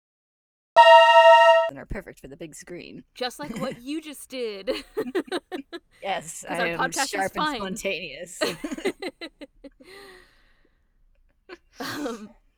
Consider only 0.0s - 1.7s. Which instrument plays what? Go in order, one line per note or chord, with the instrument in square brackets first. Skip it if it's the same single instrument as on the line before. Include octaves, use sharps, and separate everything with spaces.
[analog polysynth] E5 A#5